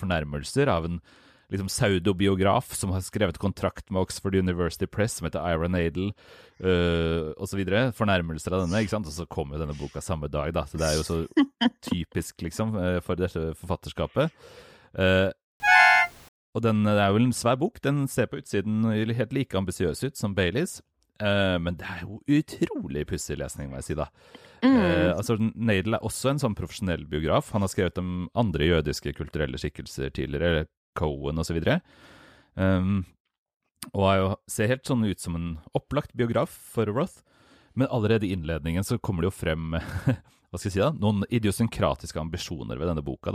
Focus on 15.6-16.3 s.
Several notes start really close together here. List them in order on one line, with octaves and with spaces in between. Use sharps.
G#5 F#5 A5 C6 F5